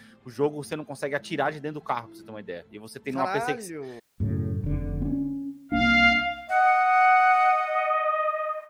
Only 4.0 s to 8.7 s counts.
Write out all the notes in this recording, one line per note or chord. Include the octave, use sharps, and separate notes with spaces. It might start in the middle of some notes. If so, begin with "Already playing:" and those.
F#2 A2 C#3
F1 D3
C4 C#4
C2 A#3 D4 F5
D#5 F#5